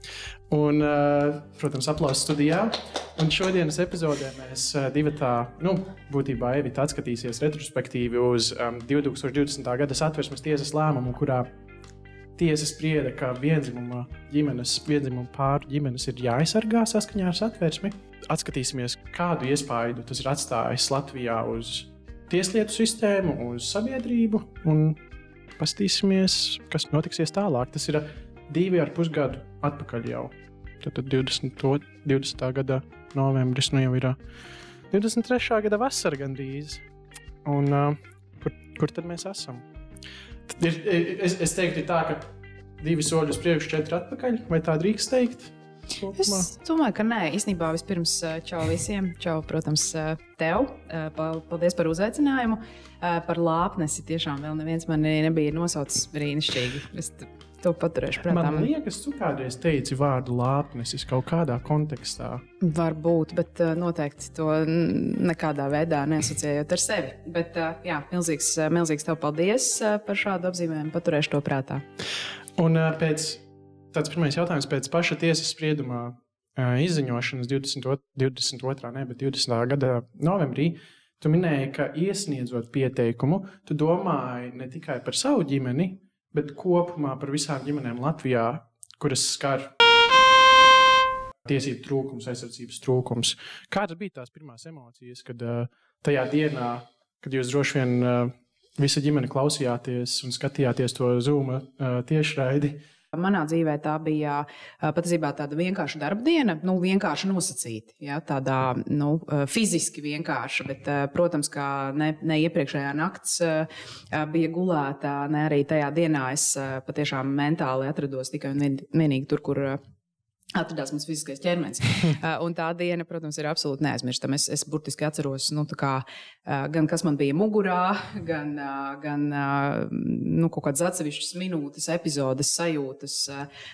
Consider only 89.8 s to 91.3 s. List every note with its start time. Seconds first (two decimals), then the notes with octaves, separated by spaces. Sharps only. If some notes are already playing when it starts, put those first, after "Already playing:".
Already playing: A#4
90.11 C5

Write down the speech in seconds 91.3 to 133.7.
tiesību trūkums, aizsardzības trūkums. Kādas bija tās pirmās emocijas, kad tajā dienā, kad jūs droši vien visa ģimene klausījāties un skatījāties to Zoom uh, tiešraidi? Manā dzīvē tā bija patiesībā tāda vienkārša darba diena, nu, vienkārši nosacīta. Ja, tādā nu, fiziski vienkārša, bet, protams, kā ne, ne iepriekšējā nakts bija gulēta, ne arī tajā dienā es patiešām mentāli atrados tikai un vienīgi tur, kur atradās mans fiziskais ķermenis. Un tā diena, protams, ir absolūti neaizmirstama. Es, es burtiski atceros, nu, kā, gan kas man bija mugurā, gan, gan nu, kaut kādas atsevišķas minūtes, epizodes, sajūtas.